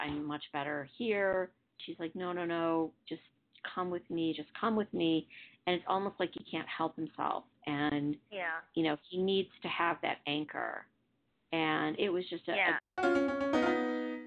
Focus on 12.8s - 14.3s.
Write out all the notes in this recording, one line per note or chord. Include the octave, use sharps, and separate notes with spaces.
F#4
C#4 F4
C#4
C#4
C#4
B3 D#4
F4
B3 D#4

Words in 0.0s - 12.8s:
I'm much better here. She's like, "No, no, no. Just come with me. Just come with me." And it's almost like he can't help himself, and yeah, you know, he needs to have that anchor. And it was just a, Yeah.